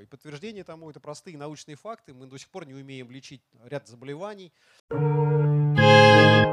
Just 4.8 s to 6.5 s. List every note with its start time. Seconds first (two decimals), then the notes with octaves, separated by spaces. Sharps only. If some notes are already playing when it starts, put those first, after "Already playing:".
4.91 D3 A#4
5.78 A2 G#4 C5 G#6
6.13 D#3